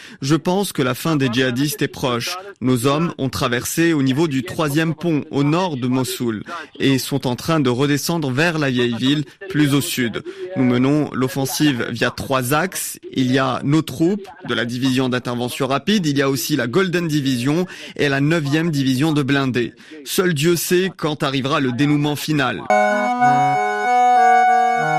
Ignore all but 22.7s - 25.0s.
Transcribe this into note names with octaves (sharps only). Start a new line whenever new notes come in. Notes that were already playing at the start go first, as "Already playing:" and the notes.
Already playing: G#3 F#5
B3
C#3 F#5
G#3
B3
A#3
A#3
D#3